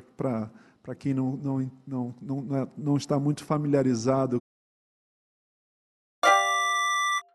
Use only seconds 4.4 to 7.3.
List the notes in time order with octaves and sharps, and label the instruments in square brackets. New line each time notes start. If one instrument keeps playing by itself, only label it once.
[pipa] G4 D5 F5 [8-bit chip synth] D6 B6